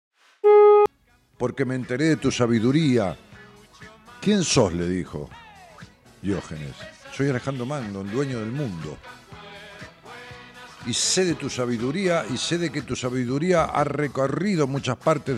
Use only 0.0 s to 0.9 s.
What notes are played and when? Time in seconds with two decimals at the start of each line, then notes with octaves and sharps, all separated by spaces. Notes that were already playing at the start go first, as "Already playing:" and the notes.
0.44 G#4